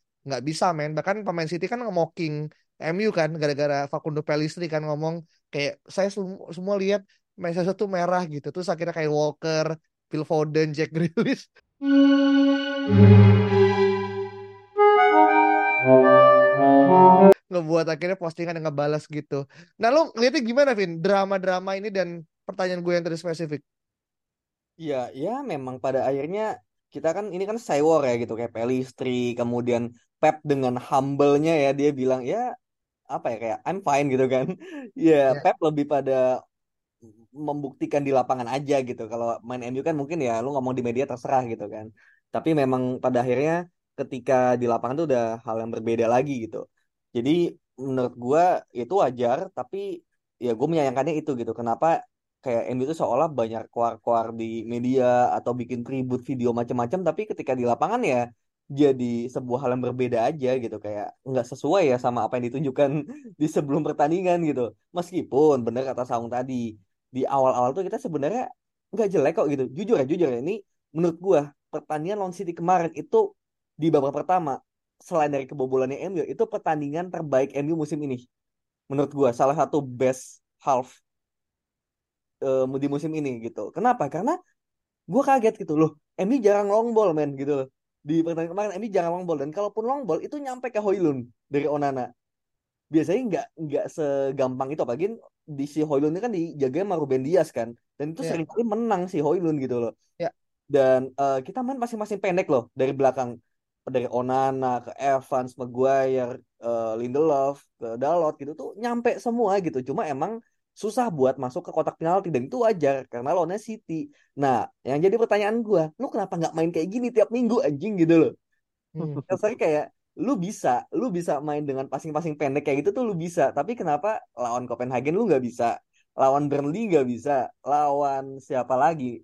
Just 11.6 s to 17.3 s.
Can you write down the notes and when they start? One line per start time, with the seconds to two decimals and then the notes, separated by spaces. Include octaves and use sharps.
11.80 C#4 F#6
12.84 G#2 G3 G#4
13.43 G4 G#5 B5
14.78 G#4
14.98 F#5
15.12 D#4
15.28 G5
15.81 C3
16.03 D5
16.54 C#3
16.85 F#3
17.16 G3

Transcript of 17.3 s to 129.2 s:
ngebuat akhirnya postingan yang ngebalas gitu. Nah lu ngeliatnya gimana Vin? Drama-drama ini dan pertanyaan gue yang tadi spesifik. Iya, ya memang pada akhirnya kita kan ini kan Cywar ya gitu kayak Pelistri, kemudian Pep dengan humble-nya ya dia bilang ya apa ya kayak I'm fine gitu kan. Ya ya Pep lebih pada membuktikan di lapangan aja gitu. Kalau main MU kan mungkin ya lu ngomong di media terserah gitu kan. Tapi memang pada akhirnya ketika di lapangan tuh udah hal yang berbeda lagi gitu. Jadi menurut gua itu wajar, tapi ya gue menyayangkannya itu gitu. Kenapa kayak MU itu seolah banyak keluar-keluar di media atau bikin tribut video macam-macam, tapi ketika di lapangan ya jadi sebuah hal yang berbeda aja gitu kayak nggak sesuai ya sama apa yang ditunjukkan di sebelum pertandingan gitu. Meskipun bener kata Saung tadi di awal-awal tuh kita sebenarnya nggak jelek kok gitu. Jujur ya jujur ya ini menurut gua pertandingan lawan City kemarin itu di babak pertama selain dari kebobolannya MU itu pertandingan terbaik MU musim ini menurut gua salah satu best half eh, di musim ini gitu. Kenapa? Karena gue kaget gitu loh. MU jarang long ball men gitu loh. Di pertandingan kemarin MU jarang long ball dan kalaupun long ball itu nyampe ke Hoylund dari Onana. Biasanya nggak nggak segampang itu apalagi di si Hoylund ini kan dijaga sama Ruben Dias kan. Dan itu ya sering kali menang si Hoylund gitu loh. ya Dan eh, kita main masing-masing pendek loh dari belakang dari Onana ke Evans, Maguire, eh, Lindelof, ke Dalot gitu tuh nyampe semua gitu. Cuma emang susah buat masuk ke kotak penalti dan itu wajar karena lawannya City. Nah, yang jadi pertanyaan gua, lu kenapa nggak main kayak gini tiap minggu anjing gitu loh? hmm. Rasanya kayak lu bisa, lu bisa main dengan passing-passing pendek kayak gitu tuh lu bisa. Tapi kenapa lawan Copenhagen lu nggak bisa? Lawan Burnley nggak bisa? Lawan siapa lagi?